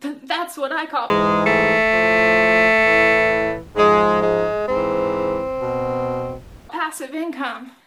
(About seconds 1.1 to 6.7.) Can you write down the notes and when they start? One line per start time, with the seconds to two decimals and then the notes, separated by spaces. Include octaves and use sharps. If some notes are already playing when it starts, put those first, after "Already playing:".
Already playing: G#2 E3 G#3
1.46 A3
1.91 A2 F3
2.84 A2 E3
3.76 G#2 F3 G#3
4.23 G#3
4.68 G#2 E3 C4
5.60 B2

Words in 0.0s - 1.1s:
That's what I call